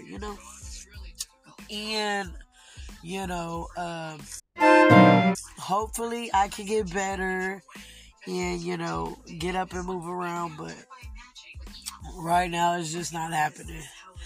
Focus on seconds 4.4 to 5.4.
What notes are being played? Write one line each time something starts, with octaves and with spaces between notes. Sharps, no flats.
D#4 F4 C5 A5
B2 D#3 F#3 G3 D4 F5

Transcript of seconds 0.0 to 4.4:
You know, and you know, uh,